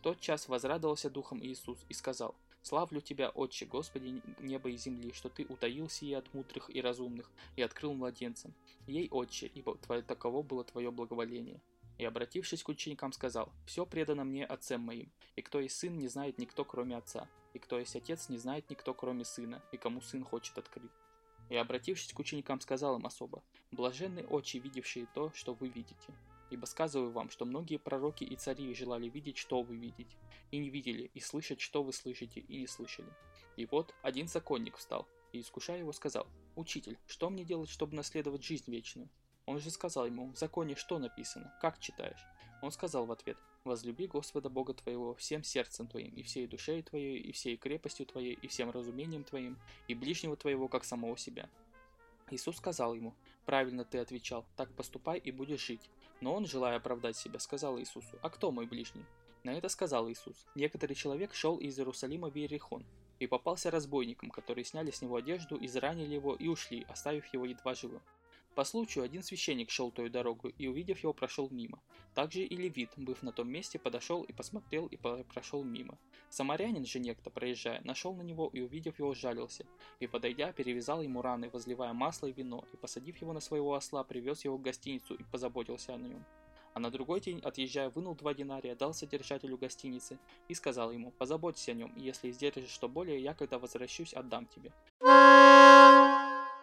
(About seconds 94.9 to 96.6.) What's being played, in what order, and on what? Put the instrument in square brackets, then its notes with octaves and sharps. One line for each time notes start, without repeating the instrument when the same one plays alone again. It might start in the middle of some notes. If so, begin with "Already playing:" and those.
[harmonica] C#4 C5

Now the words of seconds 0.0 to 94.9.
тот час возрадовался духом Иисус и сказал, «Славлю Тебя, Отче, Господи неба и земли, что Ты утаил сие от мудрых и разумных и открыл младенцам. Ей, Отче, ибо таково было Твое благоволение». И, обратившись к ученикам, сказал, «Все предано мне отцем моим, и кто есть сын, не знает никто, кроме отца, и кто есть отец, не знает никто, кроме сына, и кому сын хочет открыть». И, обратившись к ученикам, сказал им особо, «Блаженны очи, видевшие то, что вы видите. Ибо сказываю вам, что многие пророки и цари желали видеть, что вы видите, и не видели, и слышать, что вы слышите, и не слышали. И вот один законник встал, и, искушая его, сказал, «Учитель, что мне делать, чтобы наследовать жизнь вечную?» Он же сказал ему, в законе что написано, как читаешь? Он сказал в ответ, возлюби Господа Бога твоего всем сердцем твоим, и всей душей твоей, и всей крепостью твоей, и всем разумением твоим, и ближнего твоего, как самого себя. Иисус сказал ему, правильно ты отвечал, так поступай и будешь жить. Но он, желая оправдать себя, сказал Иисусу, а кто мой ближний? На это сказал Иисус, некоторый человек шел из Иерусалима в Иерихон, и попался разбойникам, которые сняли с него одежду, изранили его и ушли, оставив его едва живым. По случаю один священник шел той дорогу и, увидев его, прошел мимо. Также и левит, быв на том месте, подошел и посмотрел и прошел мимо. Самарянин же некто, проезжая, нашел на него и, увидев его, жалился. И, подойдя, перевязал ему раны, возливая масло и вино, и, посадив его на своего осла, привез его в гостиницу и позаботился о нем. А на другой день, отъезжая, вынул два динария, дал содержателю гостиницы и сказал ему, позаботься о нем, и если издержишь что более, я, когда возвращусь, отдам тебе.